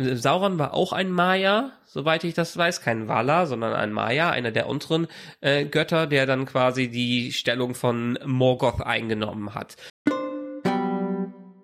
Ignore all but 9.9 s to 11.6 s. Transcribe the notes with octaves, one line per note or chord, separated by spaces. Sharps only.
D4 C5
F#3 G3 B3 D5 G5